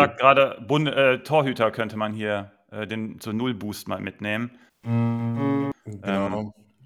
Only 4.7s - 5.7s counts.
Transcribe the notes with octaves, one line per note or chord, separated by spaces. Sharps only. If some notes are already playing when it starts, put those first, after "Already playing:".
A#2
C#3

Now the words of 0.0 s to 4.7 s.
sagt gerade, äh, Torhüter könnte man hier äh, den so Null-Boost mal mitnehmen.